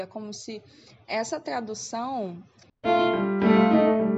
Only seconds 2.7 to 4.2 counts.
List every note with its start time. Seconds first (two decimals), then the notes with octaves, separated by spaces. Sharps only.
2.85 A3 F4
3.13 G3
3.42 G3 A3
3.56 F4
3.71 D#4
3.85 A3
4.00 G3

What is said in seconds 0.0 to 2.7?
É como se essa tradução